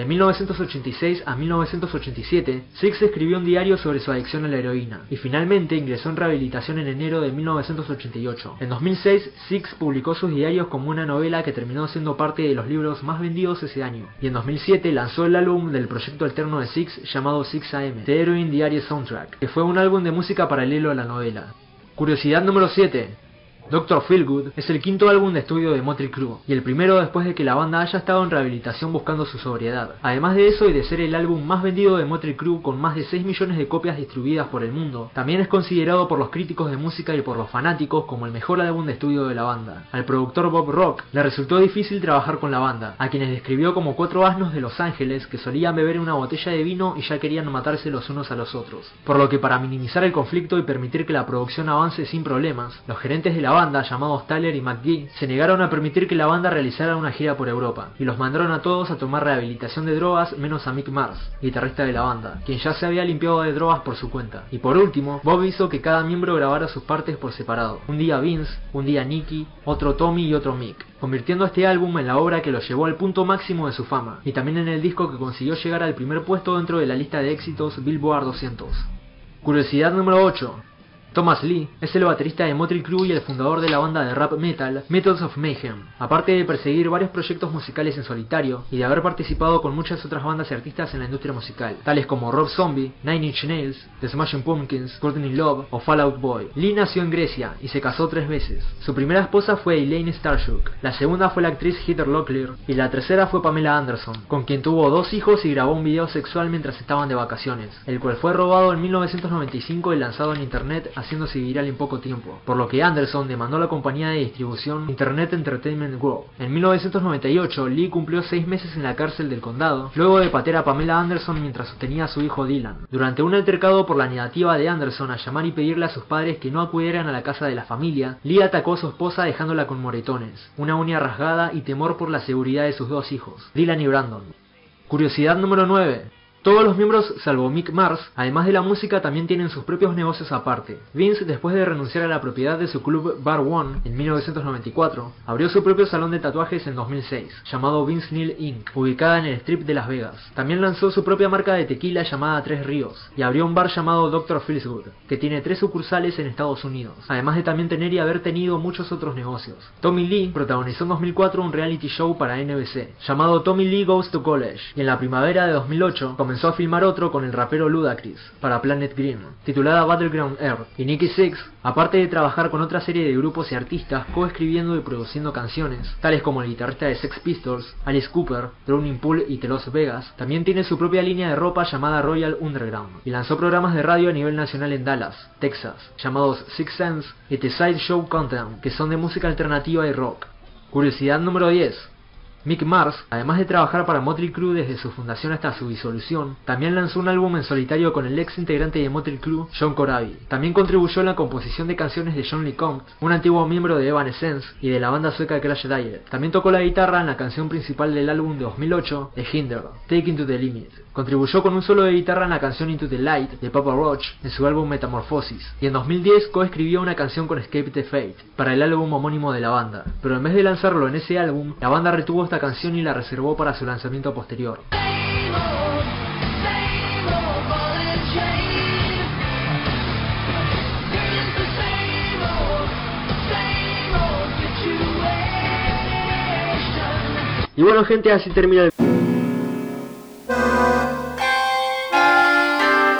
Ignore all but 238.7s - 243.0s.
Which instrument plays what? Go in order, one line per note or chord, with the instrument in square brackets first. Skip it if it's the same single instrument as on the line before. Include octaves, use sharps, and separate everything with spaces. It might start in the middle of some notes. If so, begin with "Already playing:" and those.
[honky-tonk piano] A#2 C#3 F3 F#3 G#3 B3
[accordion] D2 A#3 B3 B4 C5
[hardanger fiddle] C5 C#6 [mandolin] G5 A5 G6
[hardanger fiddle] D4 [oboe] F4 [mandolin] G5 G#5
[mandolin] C6
[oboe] C4 [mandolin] G4 A4 D5